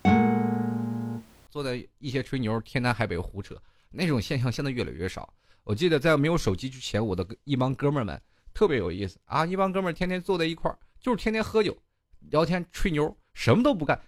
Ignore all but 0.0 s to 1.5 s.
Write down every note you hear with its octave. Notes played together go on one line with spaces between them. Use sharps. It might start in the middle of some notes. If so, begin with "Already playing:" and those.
A#2 D#3 G#3 A3 F#5